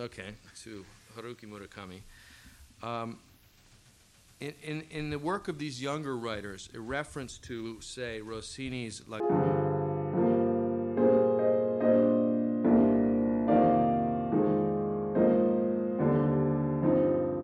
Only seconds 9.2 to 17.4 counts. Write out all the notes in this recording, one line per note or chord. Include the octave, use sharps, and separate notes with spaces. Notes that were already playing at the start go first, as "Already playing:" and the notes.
Already playing: F4 G#4
G2 D3 F3
G2 F3 A#3
A#2 G3 A#3 G#4 C5
C5 D#5
A#2 G3 D4 C5 D#5
C2 A#2 G3 A#3 D4
F2 C3 D#3 A#3 D#4 D5 F5
F2 D#3 G#3 D#4
G#2 F3 A#3 D#4 C5 D#5
D#2 D3 G3 D4
G2 F3 C4 D#4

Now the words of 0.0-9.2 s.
Okay, to Haruki Murakami. Um, in, in, in the work of these younger writers, a reference to, say, Rossini's La